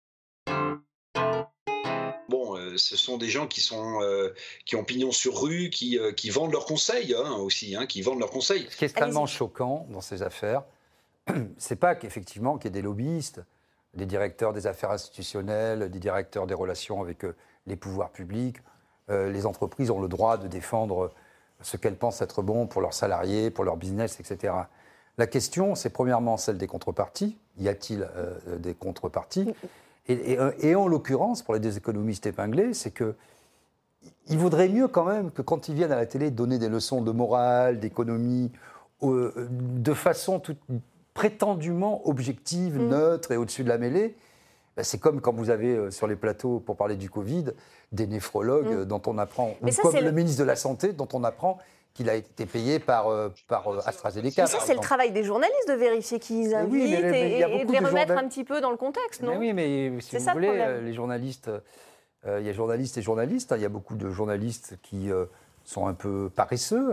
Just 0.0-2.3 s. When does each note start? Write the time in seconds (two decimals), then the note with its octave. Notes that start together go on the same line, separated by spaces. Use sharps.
0.47 F2 D3 G3 C5
1.15 F2 C3 F3 A3 B4
1.33 A#4
1.67 G#4
1.84 C3 E3 G#3 C4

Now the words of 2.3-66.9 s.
Bon, euh, ce sont des gens qui, sont, euh, qui ont pignon sur rue, qui, euh, qui vendent leurs conseils hein, aussi, hein, qui vendent leurs conseils. Ce qui est extrêmement choquant dans ces affaires, c'est pas qu'effectivement qu'il y ait des lobbyistes, des directeurs des affaires institutionnelles, des directeurs des relations avec euh, les pouvoirs publics. Euh, les entreprises ont le droit de défendre ce qu'elles pensent être bon pour leurs salariés, pour leur business, etc. La question, c'est premièrement celle des contreparties. Y a-t-il euh, des contreparties? Et, et- et en l'occurrence, pour les deux économistes épinglés, c'est que il vaudrait mieux quand même que quand ils viennent à la télé donner des leçons de morale, d'économie, euh, de façon tout- prétendument objective, Mm. neutre et au-dessus de la mêlée, ben, c'est comme quand vous avez euh, sur les plateaux, pour parler du Covid, des néphrologues Mm. euh, dont on apprend, ou ça, comme le le- ministre de la Santé dont on apprend qu'il a été payé par, euh, par AstraZeneca. Mais ça, c'est le travail des journalistes de vérifier qui ils invitent oui, mais et, de les remettre journal- un petit peu dans le contexte, Mais non? oui, mais si vous ça voulez, les journalistes, il y a journalistes et journalistes. hein, Il y a beaucoup de journalistes qui sont un peu paresseux.